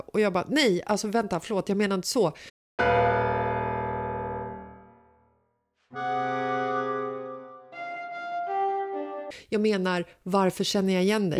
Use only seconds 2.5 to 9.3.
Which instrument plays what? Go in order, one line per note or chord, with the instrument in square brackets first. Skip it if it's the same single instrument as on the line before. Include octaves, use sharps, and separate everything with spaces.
[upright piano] D#1 B4 F5 F#6
[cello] C3 [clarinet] G#4 [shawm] F#5 [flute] D6
[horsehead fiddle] F5
F5
G4
D4